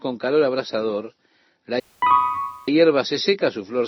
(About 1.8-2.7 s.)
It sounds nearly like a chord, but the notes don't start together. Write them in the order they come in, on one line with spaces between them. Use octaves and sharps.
B5 D#6 C#6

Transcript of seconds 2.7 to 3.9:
hierba se seca, su flor